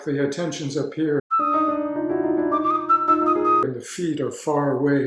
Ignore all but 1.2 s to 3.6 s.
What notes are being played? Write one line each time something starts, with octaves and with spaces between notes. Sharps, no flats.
E6
D4 D#6
D#4
D4
D#4 F4
E4 F#4
D#4 F4
D4 E4
D#4 F4 D6
D6
D#6
E6
D#4 F4 E6
D#4 F4 D#6
G#4 A#4
D#6